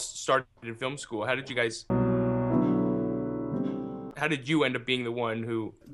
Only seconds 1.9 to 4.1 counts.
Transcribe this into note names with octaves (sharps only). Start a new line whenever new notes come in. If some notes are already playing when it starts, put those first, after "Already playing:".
Already playing: C2 B2 F#3
D3 F#3 B3 E4
D3 G3 C4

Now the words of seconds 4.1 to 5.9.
How did you end up being the one who